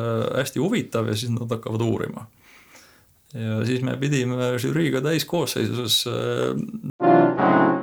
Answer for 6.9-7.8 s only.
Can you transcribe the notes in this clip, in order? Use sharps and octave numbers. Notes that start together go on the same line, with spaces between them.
C3 E3 F#3 D4 F4
D2 A2 C#3 F#3 G#3 C4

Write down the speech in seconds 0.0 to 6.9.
hästi huvitav ja siis nad hakkavad uurima ja siis me pidime žüriiga täiskoosseisus äh,